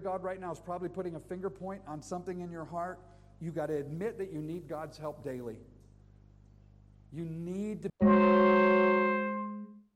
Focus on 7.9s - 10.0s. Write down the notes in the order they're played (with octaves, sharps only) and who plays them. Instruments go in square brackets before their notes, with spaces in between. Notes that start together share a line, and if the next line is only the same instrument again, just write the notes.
[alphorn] F#3 [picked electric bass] G#3 [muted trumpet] C5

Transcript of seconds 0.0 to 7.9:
God right now is probably putting a finger point on something in your heart. You got to admit that you need God's help daily. You need to